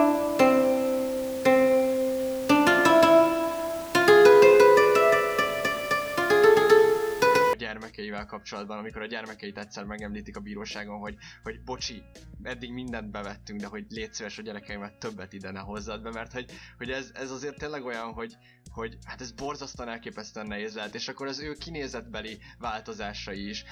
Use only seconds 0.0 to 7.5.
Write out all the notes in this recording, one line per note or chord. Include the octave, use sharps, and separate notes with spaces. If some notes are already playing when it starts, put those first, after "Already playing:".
Already playing: D4 E4
C4
C4
D4
F4
E4
E4
F4
G#4
B4
C5
B4
D5
E5
D5
D5
D5
D5
F4
G#4
A4
G#4
A4
B4
B4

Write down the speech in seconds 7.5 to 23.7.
gyermekeivel kapcsolatban, amikor a gyermekeit egyszer megemlítik a bíróságon, hogy, hogy bocsi, eddig mindent bevettünk, de hogy légy szíves a gyerekeimet többet ide ne hozzad be, mert hogy, hogy ez, ez azért tényleg olyan, hogy, hogy hát ez borzasztóan elképesztően nehéz lehet, és akkor az ő kinézetbeli változásai is,